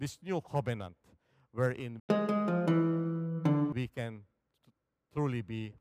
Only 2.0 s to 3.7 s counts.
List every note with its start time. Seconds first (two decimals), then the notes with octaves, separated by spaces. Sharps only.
2.10 G#3
2.29 G#3
2.48 F3
2.68 E3
3.45 D3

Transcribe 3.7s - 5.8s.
we can truly be